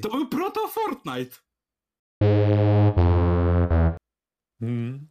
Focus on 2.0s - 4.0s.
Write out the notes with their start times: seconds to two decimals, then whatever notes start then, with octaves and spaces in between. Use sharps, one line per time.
2.21 G#2
2.97 F2
3.70 E2